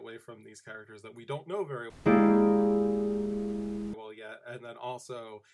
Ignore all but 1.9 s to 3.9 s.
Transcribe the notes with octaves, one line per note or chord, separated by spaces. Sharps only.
G#3 A#3 E4 G4 D5